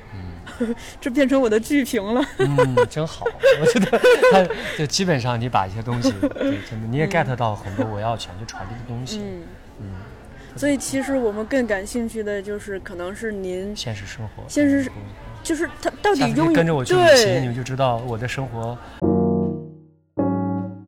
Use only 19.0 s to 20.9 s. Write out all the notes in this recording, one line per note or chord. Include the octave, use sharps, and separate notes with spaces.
F#2 D#3 A#3 F4 A#4
G#2 F#3 C#4 F#4